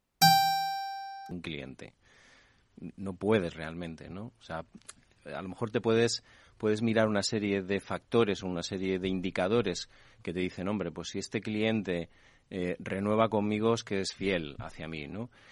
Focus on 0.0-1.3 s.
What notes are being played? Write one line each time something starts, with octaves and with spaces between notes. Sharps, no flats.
G5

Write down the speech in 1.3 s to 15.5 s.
un cliente? No puedes realmente, ¿no? O sea, a lo mejor te puedes puedes mirar una serie de factores o una serie de indicadores que te dicen, hombre, pues si este cliente eh, renueva conmigo es que es fiel hacia mí, ¿no?